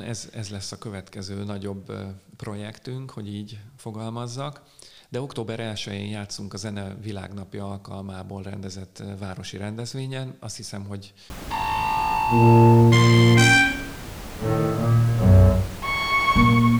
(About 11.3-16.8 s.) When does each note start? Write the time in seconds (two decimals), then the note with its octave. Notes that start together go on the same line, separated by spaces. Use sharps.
11.51 A5 A#5
12.30 A#2
12.92 A#2 F3 C6
13.37 C#4 G5
14.40 A2 D#3
14.77 A#2
15.18 B1 F#2
15.84 C#6
16.35 A#2 A#3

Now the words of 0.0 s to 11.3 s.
Ez, ez lesz a következő nagyobb projektünk, hogy így fogalmazzak. De október 1-én játszunk a Zene Világnapja alkalmából rendezett városi rendezvényen. Azt hiszem, hogy